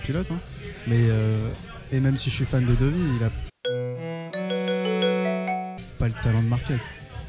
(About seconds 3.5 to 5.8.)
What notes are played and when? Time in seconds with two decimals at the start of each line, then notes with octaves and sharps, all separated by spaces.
3.65 B2 B4
3.99 E3
4.33 F#3 D5
4.50 B4
4.68 B4
4.85 A4
5.02 B4
5.25 E5
5.48 F#5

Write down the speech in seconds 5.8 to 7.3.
pas le talent de Marquez.